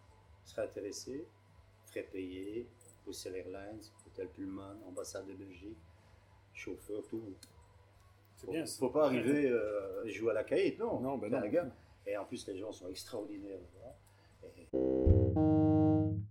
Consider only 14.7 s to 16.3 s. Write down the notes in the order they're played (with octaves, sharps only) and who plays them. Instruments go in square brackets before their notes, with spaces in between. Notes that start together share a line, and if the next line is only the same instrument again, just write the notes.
[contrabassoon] C2
[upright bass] F2 G#2
[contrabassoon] D#3